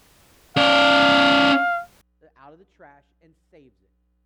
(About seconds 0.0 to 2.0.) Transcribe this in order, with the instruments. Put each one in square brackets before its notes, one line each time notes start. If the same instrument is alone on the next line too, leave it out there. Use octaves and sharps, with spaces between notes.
[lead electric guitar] C#4 D5 [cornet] F5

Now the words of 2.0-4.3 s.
out of the trash and saves it.